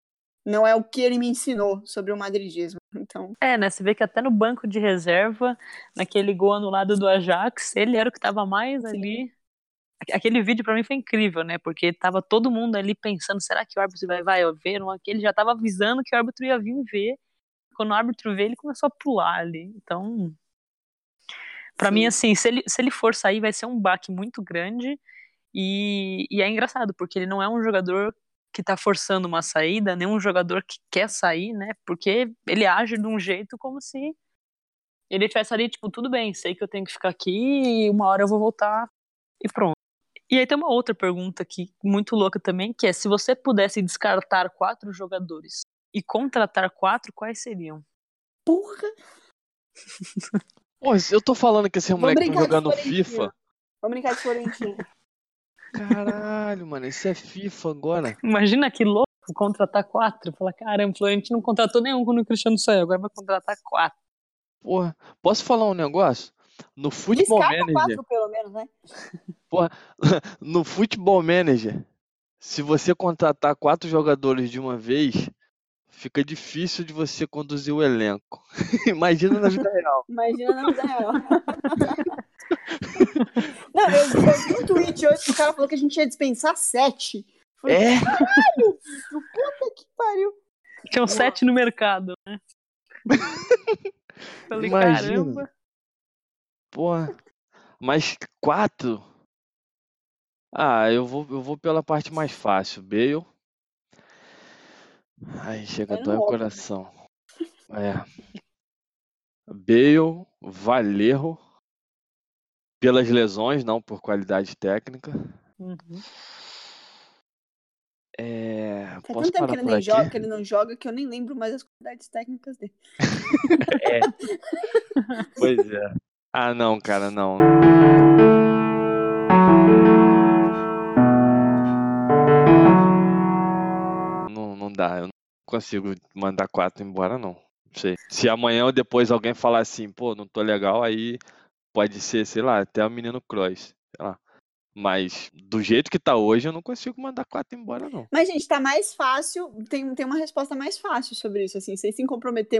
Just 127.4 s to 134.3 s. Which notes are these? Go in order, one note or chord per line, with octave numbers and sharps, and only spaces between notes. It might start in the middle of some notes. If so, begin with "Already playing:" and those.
Already playing: D3 E3
E3
D3
E3
A3
F#3
E3
A3
A3
B2
D3
D3
E3
F#3